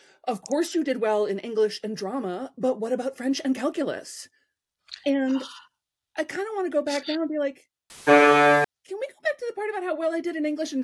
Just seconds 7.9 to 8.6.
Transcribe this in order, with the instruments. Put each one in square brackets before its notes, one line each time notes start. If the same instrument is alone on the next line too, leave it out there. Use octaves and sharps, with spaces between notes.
[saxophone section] D3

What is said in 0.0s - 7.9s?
of course you did well in English and drama, but what about French and calculus? And I kind of want to go back now and be like,